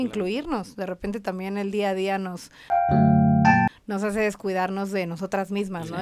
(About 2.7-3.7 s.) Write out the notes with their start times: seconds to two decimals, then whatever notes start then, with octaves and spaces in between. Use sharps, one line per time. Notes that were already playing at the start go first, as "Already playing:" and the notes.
Already playing: F5 G5
2.89 F#2 D3 F#3 A3
3.45 A#2 F#3 A#3 G5 A5